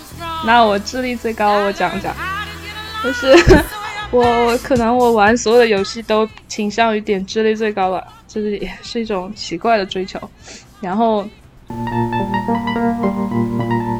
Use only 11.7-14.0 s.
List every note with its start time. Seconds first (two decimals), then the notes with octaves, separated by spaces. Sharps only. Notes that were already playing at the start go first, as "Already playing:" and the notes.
Already playing: A#2 A#3 A5
11.87 A#5
11.92 A#2 A5
12.13 A5
12.20 G3
12.34 A#5
12.48 A#3
12.55 B5
12.67 B5
12.76 A#3 A#5
13.03 G3 C6
13.31 A#2 B5
13.59 A#2 B5
13.71 A#5
13.80 A5